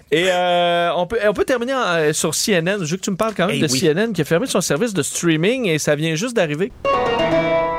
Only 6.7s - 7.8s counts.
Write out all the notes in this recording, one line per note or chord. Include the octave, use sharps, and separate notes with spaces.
C#5
A#2 G#3 B3 B4
A#3 A#4
E3 E4
E3 E4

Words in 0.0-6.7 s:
Et euh, on, peut, on peut terminer en- euh, sur CNN. Je veux que tu me parles quand même Eh de oui. CNN qui a fermé son service de streaming et ça vient juste d'arriver.